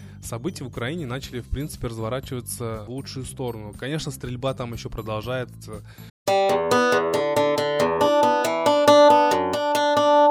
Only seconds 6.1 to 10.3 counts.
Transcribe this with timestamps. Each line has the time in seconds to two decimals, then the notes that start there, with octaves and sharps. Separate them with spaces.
6.28 G3
6.49 E2
6.71 B3
6.92 E2
7.14 D3
7.36 D3
7.58 D3
7.80 E2
8.01 D4
8.23 B3
8.45 E3
8.66 D4
8.88 D4
9.10 B3
9.31 F#2
9.53 D4
9.75 D4
9.97 D4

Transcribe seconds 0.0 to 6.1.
события в Украине начали, в принципе, разворачиваться в лучшую сторону. Конечно, стрельба там еще продолжается,